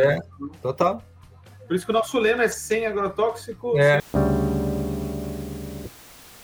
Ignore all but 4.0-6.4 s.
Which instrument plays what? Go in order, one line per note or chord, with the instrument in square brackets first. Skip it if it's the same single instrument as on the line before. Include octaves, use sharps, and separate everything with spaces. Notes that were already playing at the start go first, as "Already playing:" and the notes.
[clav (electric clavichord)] D2 C#3 G3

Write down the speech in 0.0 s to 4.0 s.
É, né? total. Por isso que o nosso lema é sem agrotóxico, é.